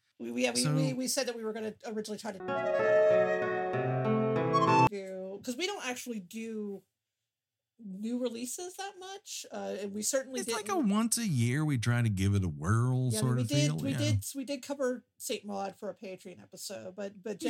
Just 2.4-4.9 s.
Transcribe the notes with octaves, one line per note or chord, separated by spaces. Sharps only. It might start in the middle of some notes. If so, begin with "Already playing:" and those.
Already playing: F#3 F#4
C#4
E5
D#5
C#5
A4 D#5
F#3
F#4
C3
A3
E3
C#6
C6
C3 A5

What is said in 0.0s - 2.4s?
we we, yeah, we, So- we we said that we were gonna originally try to